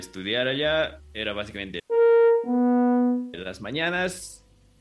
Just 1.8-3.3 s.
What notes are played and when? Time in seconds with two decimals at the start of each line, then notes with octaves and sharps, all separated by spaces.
1.91 A#4
2.45 B3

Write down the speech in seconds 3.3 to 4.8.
en las mañanas